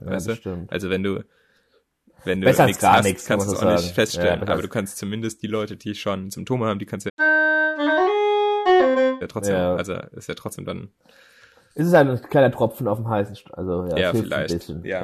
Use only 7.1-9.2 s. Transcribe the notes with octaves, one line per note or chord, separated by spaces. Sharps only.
D#4
D4
D#4
F#4
G#4
F#4
C4
C4